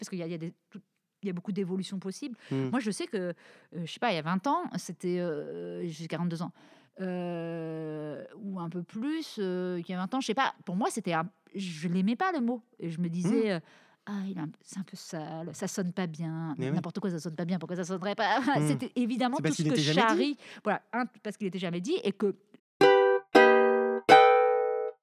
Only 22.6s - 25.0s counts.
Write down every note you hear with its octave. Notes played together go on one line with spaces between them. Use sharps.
G4 B4
A#3 G4 B4 D#5
A4 B4 D#5 G5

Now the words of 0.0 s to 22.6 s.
parce qu'il y y a des tout- il y a beaucoup d'évolutions possibles. Mm. Moi, je sais que, euh, je sais pas, il y a 20 ans, c'était. euh, J'ai 42 ans. euh, ou un peu plus, euh, qu'il y a 20 ans, je sais pas. Pour moi, c'était. Je l'aimais pas le mot. Et je me disais. euh, ah, il c'est un peu sale, ça sonne pas bien. Oui. N'importe quoi, ça sonne pas bien. Pourquoi ça sonnerait pas? Mm. C'était évidemment tout ce que charrie. Voilà, un, parce qu'il était jamais dit et que,